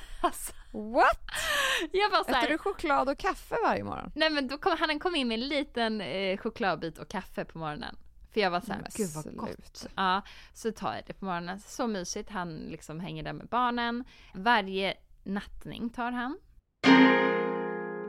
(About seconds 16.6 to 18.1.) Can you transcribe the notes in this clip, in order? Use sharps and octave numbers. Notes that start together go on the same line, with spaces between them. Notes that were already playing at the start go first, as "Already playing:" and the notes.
F3 G#3 C4 G#4 A#4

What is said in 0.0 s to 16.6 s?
Alltså, What? jag bara så här, Äter du choklad och kaffe varje morgon? Nej men då kom, han kom in med en liten eh, chokladbit och kaffe på morgonen. För jag var såhär, Men gud vad gott. Ja, så tar jag det på morgonen. Så mysigt, han liksom hänger där med barnen. Varje nattning tar han.